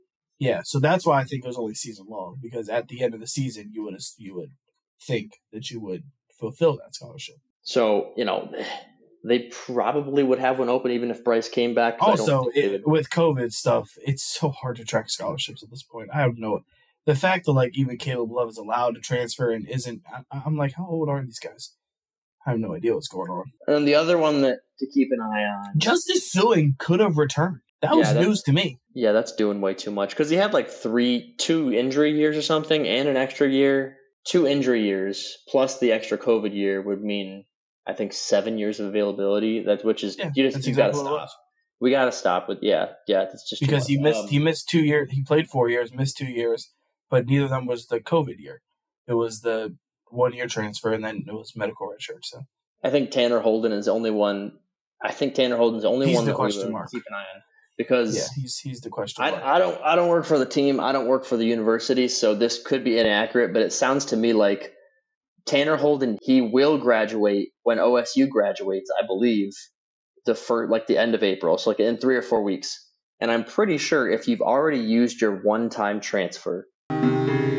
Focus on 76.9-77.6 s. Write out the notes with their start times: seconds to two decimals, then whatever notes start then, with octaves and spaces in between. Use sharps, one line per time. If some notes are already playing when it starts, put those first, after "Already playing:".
Already playing: C3 D#3
77.03 C3
77.27 C#3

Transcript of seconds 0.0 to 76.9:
Yeah, so that's why I think it was only season long because at the end of the season, you would you would think that you would fulfill that scholarship. So, you know, they probably would have one open even if Bryce came back. Also, it, with COVID stuff, it's so hard to track scholarships at this point. I don't know. The fact that like even Caleb Love is allowed to transfer and isn't, I, I'm like, how old are these guys? I have no idea what's going on. and then the other one that to keep an eye on. Justice Sueing could have returned. That was Yeah, that- news to me. Yeah, that's doing way too much because he had like three, two injury years or something, and an extra year. Two injury years plus the extra COVID year would mean, I think, seven years of availability. That's which is Yeah, you just you exactly gotta stop. We gotta stop with yeah, yeah. That's just Because he missed Um, he missed two years. He played four years, missed two years, but neither of them was the COVID year. It was the one year transfer, and then it was medical redshirt. So I think Tanner Holden is the only one. I think Tanner Holden's the only He's one the that question mark. keep an eye on because yeah, he's he's the question. mark. I, I don't I don't work for the team. I don't work for the university, so this could be inaccurate. But it sounds to me like Tanner Holden he will graduate when OSU graduates, I believe, the first like the end of April, so like in three or four weeks. And I'm pretty sure if you've already used your one-time transfer,